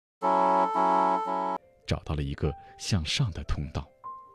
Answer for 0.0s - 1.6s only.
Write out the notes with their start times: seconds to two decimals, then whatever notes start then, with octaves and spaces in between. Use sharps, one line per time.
0.22 F#3 C#4 E4 A4
0.75 F#3 C#4 E4
1.26 F#3 C#4 E4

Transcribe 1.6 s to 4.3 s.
找到了一个向上的通道。